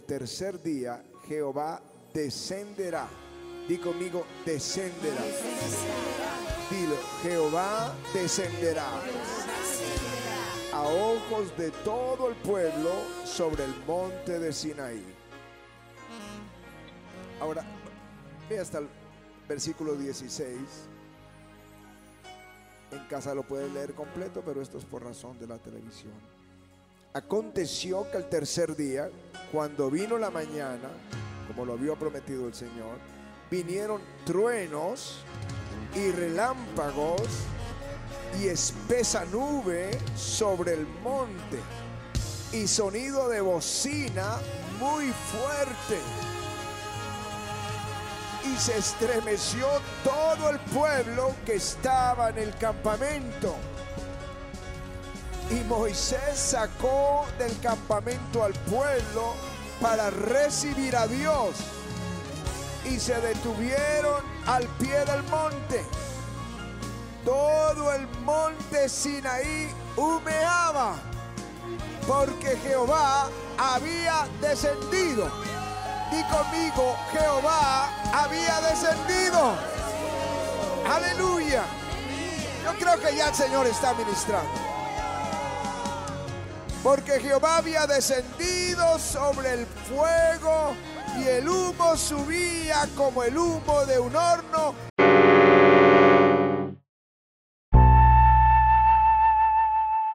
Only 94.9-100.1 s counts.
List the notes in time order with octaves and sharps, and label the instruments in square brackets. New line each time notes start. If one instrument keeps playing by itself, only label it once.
[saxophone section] G2 C#3 F#3
[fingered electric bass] B1 [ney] A5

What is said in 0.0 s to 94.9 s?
tercer día Jehová descenderá. Di conmigo, descenderá. Dilo, Jehová descenderá a ojos de todo el pueblo sobre el monte de Sinaí. Ahora, ve hasta el versículo 16. En casa lo puedes leer completo, pero esto es por razón de la televisión. Aconteció que el tercer día, cuando vino la mañana, como lo había prometido el Señor, vinieron truenos y relámpagos y espesa nube sobre el monte y sonido de bocina muy fuerte. Y se estremeció todo el pueblo que estaba en el campamento. Y Moisés sacó del campamento al pueblo para recibir a Dios. Y se detuvieron al pie del monte todo el monte Sinaí humeaba, porque Jehová había descendido. Y conmigo, Jehová había descendido. Aleluya. Yo creo que ya el Señor está ministrando. Porque Jehová había descendido sobre el fuego y el humo subía como el humo de un horno